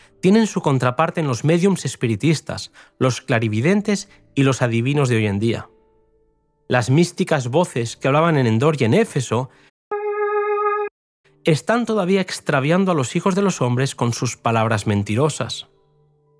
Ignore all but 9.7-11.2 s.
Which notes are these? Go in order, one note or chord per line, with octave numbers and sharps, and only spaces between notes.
G#4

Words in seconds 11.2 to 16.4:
están todavía extraviando a los hijos de los hombres con sus palabras mentirosas.